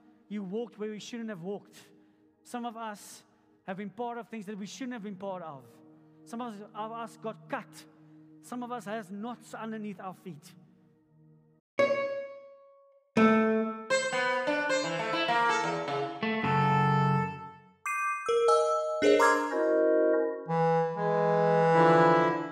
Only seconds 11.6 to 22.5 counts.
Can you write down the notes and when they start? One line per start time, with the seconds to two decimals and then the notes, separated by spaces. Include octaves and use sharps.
11.79 C#5
13.17 A3
13.90 C5
14.12 B3
14.47 D4
14.69 C5
14.84 E3
14.99 A3
15.13 E4
15.28 A#3
15.49 A4
15.64 E2
15.88 C#3
16.23 A3
16.43 F#2 C#3 A4
17.86 D6 G6 C7 D#7
18.26 A#4 E6
18.48 D#5 G#5 E6
19.02 D4 G#4 A#4 C5 C#5 D#5
19.20 A#5 C6 D6 E6 F6 G#6
19.51 C#4 E4 F#4 A#4 C5 D#5
20.48 E3
20.96 E3 G#3
21.74 D3 F3 E4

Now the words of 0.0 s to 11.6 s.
you walked where we shouldn't have walked. Some of us have been part of things that we shouldn't have been part of. Some of us got cut. Some of us has knots underneath our feet.